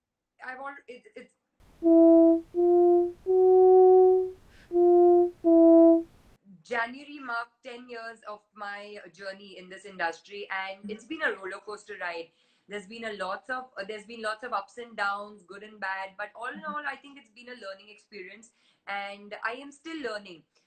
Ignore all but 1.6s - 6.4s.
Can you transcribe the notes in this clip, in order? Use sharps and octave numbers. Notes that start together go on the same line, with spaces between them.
E4
F4
F#4
F4
E4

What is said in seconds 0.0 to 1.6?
i've already it, it's